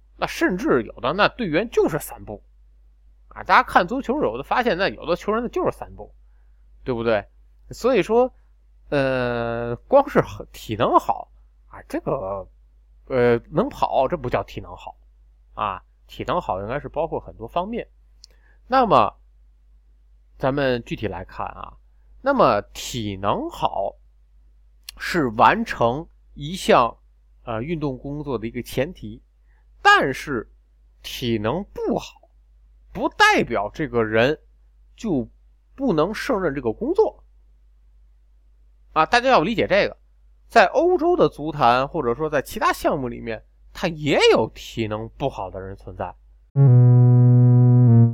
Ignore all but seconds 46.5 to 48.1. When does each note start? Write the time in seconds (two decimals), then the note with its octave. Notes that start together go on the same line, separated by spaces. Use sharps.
46.55 C#3
46.67 B2
47.87 A#2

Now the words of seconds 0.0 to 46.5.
那甚至有的那队员就是散步啊。大家看足球，有的发现那有的球员那就是散步。对不对？所以说，呃，光是体能好啊，这个，呃，能跑这不叫体能好啊。体能好应该是包括很多方面。那么，咱们具体来看啊，那么体能好是完成一项呃运动工作的一个前提，但是体能不好不代表这个人就。不能胜任这个工作啊！大家要理解这个，在欧洲的足坛或者说在其他项目里面，他也有体能不好的人存在，